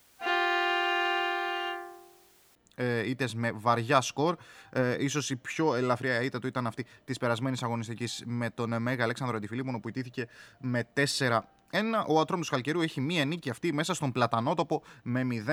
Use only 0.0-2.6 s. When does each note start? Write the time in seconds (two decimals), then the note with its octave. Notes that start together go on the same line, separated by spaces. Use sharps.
0.22 F4 G4